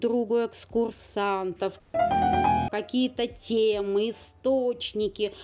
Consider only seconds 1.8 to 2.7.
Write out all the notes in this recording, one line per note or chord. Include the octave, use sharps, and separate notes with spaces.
E5
E2 B2 G#3 B3 F5
G5
F#5
G5
G#5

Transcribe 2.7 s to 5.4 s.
какие-то темы, источники.